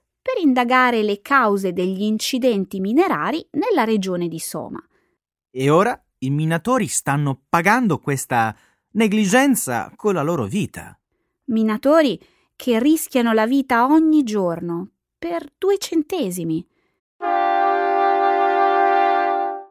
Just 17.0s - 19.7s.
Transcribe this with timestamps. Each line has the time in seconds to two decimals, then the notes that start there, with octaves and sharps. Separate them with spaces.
17.23 D4 F4 G4